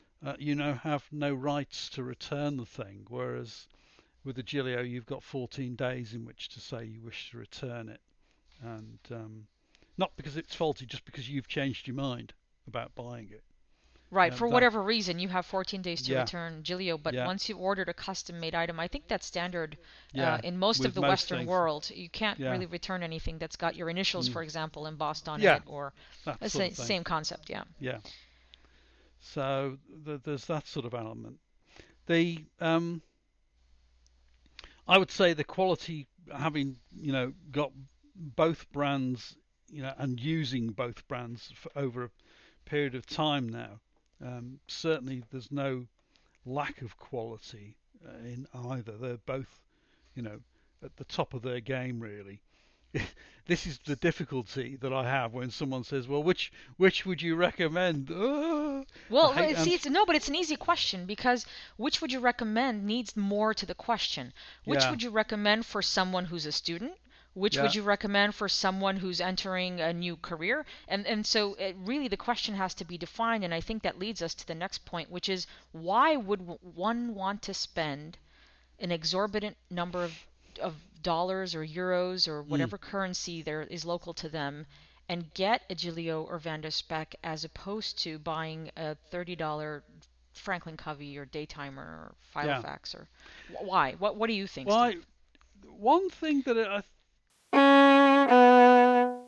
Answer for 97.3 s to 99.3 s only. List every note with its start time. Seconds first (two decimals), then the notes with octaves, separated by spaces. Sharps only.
97.53 C#4
98.29 B3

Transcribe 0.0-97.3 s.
uh, you now have no rights to return the thing, whereas with the Gillio, you've got 14 days in which to say you wish to return it, and um, not because it's faulty, just because you've changed your mind about buying it. Right. For that- whatever reason, you have 14 days to Yeah. return Gillio, but Yeah. once you've ordered a custom-made item, I think that's standard Yeah, uh, in most with of the most Western things. world. You can't really return anything that's got your initials, Mm. for example, embossed on Yeah, it, or the same, same concept. Yeah. Yeah. So th- there's that sort of element. The um, I would say the quality, having you know got both brands, you know, and using both brands for over a period of time now, um, certainly there's no lack of quality uh, in either. They're both, you know, at the top of their game really. this is the difficulty that I have when someone says, "Well, which which would you recommend?" Ah, Well, see, ans- it's, no, but it's an easy question because which would you recommend needs more to the question. Which Yeah. would you recommend for someone who's a student? Which would you recommend for someone who's entering a new career? And and so it, really the question has to be defined, and I think that leads us to the next point, which is why would one want to spend an exorbitant number of of dollars or euros or mm. whatever currency there is local to them and get a Gillio or Van der Spek as opposed to buying a $30 Franklin Covey or Daytimer or Yeah. Or why? What what do you think? Well, I, one thing that, I,